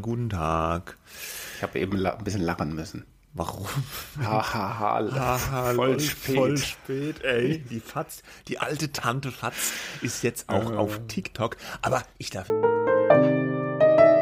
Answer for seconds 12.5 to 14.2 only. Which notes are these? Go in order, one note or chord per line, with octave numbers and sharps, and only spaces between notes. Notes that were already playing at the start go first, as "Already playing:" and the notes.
Already playing: A2 A4
A#4
C5
C3 D#3 D5
D#5
E5